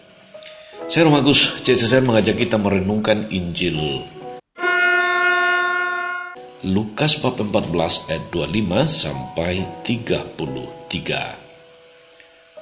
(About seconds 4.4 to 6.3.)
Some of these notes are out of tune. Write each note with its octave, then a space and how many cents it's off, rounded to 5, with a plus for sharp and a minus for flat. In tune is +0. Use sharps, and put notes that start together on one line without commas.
F4 +45 F5 +0